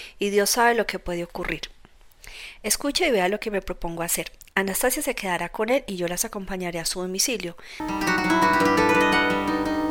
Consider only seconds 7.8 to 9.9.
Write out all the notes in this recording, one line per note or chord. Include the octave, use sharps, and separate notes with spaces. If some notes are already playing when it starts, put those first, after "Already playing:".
Already playing: D#4 A4
G3
G4
F#3 F#4
F#4
F#3
E4
G2 F#4
G4
G2
G4
G2 A4
B4
G2
D#5
G3 F#5
G3
D#4
D#4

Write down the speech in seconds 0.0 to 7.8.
y Dios sabe lo que puede ocurrir. Escuche y vea lo que me propongo hacer. Anastasia se quedará con él y yo las acompañaré a su domicilio,